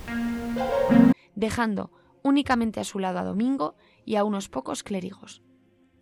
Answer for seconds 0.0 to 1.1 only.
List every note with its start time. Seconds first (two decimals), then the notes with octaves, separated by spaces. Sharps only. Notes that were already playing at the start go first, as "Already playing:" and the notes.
0.08 A#3
0.56 B4 C5 F5 G5
0.69 A#4 C5 C#5 A#5
0.88 C#3 E3 F#3 G#3 A#3 C4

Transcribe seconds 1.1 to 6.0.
dejando únicamente a su lado a Domingo y a unos pocos clérigos.